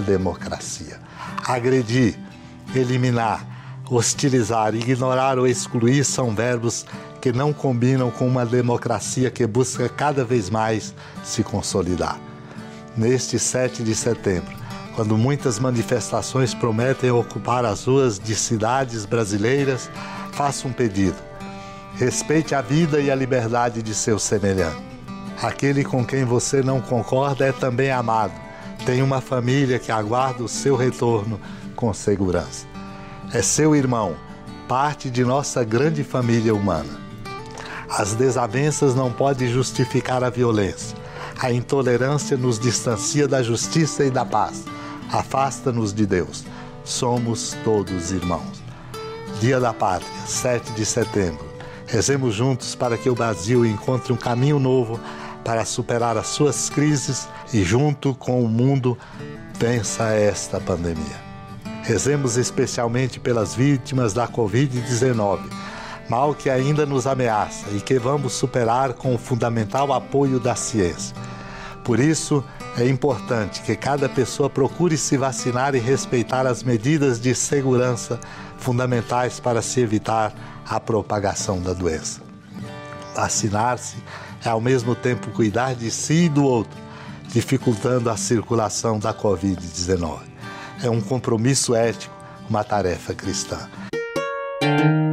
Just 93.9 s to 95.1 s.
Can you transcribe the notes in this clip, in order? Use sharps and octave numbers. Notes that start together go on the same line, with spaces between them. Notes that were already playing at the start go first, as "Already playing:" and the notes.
A#4
C#5
D3 F5 G5
D#3